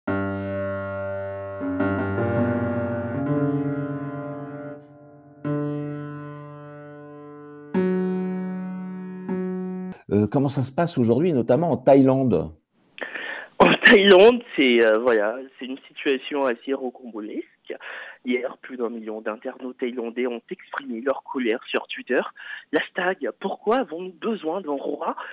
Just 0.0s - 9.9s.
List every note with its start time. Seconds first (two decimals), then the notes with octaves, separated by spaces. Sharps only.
0.07 G2
1.61 F#2
1.80 G2
1.98 G2
2.18 A#2
2.37 B2
3.14 C#3
3.26 D3
3.37 C#3
5.45 D3
7.74 F#3
9.29 F#3